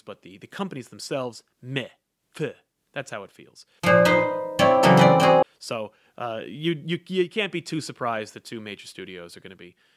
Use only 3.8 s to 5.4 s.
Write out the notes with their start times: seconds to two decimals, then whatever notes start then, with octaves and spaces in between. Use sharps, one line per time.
3.83 A#2 F3
4.05 D#4 B4 C5
4.59 C4 E4 C#5 D5
4.83 C#3 E3 F#3 A#3 B3 A4
4.97 C4 B4 D5
5.20 C4 F#4 G#4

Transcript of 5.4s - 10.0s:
So uh, you you you can't be too surprised that two major studios are going to be